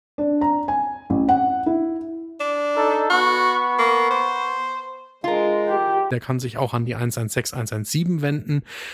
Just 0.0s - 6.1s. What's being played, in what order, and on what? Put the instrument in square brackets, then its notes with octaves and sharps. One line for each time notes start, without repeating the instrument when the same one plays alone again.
[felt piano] D4
A#5
G#5
A1
F#5
E4
[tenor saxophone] D4
[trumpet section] D#4 A4
[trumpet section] B3 C#6 [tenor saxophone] F#4
[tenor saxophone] A#3
C5
[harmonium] G#3 [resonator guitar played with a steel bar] F4 A#4
[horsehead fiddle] G4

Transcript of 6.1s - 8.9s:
Der kann sich auch an die 116 117 wenden